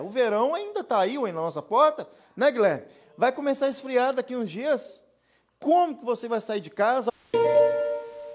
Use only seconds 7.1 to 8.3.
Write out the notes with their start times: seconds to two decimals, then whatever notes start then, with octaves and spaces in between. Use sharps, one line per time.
7.34 A#4
7.44 D4
7.55 A#4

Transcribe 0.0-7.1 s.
O verão ainda está aí na nossa porta, né, Guilherme? Vai começar a esfriar daqui uns dias. Como que você vai sair de casa?